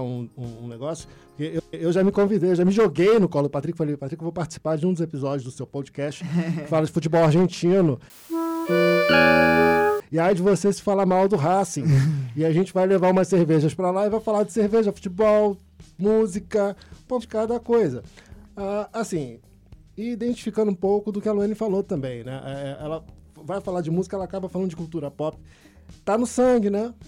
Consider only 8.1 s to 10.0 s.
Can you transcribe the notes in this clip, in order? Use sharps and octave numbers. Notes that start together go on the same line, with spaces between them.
E4
F3 B4 D5
E2 C#5 G#5 F6 F#6
G#4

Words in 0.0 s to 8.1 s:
um, um, um negócio. Eu, eu, já me convidei, já me joguei no colo do Patrick, falei, Patrick, eu vou participar de um dos episódios do seu podcast que fala de futebol argentino.